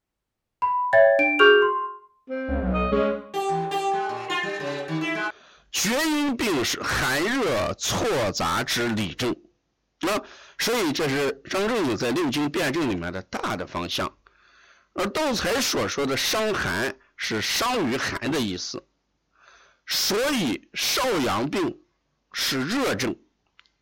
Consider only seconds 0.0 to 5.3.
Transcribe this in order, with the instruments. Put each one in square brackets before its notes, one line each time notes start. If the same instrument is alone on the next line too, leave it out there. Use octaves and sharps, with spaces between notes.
[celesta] B5
C#5 E5 G5 G#6 A6
D4 D7
F#4 G#4 C#6 F6 G6 F7
C6
[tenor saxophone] C4
[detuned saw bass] C#2
B1
[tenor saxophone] D#5
[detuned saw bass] G#3 [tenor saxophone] C#4
[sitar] G4
E2
G4
G#3
A#2
F4
G3
C#3
D#3
E4
G#3